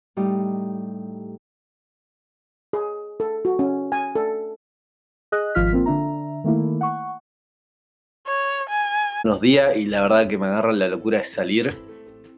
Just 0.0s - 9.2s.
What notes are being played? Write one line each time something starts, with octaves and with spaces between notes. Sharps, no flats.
A2 G3 D#4 G4 D#6
G#4
A4
F#4
C#4
G#5
A4
G#4 D#5 F#6
G#1 F3 F4 F6 B6
A#3 C4 F4
D3 D4 E5 A#5
D#3 A3 A#3 E4
F#5 C#6
C#5
G#5